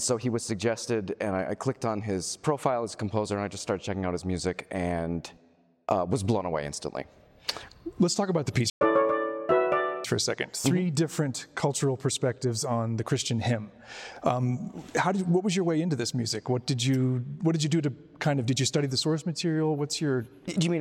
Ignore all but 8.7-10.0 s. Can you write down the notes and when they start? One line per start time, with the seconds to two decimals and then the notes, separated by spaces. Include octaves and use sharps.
8.81 E4 A4 C#5 D5
8.95 C#5
9.09 D5
9.49 F#4 B4 E5
9.72 D5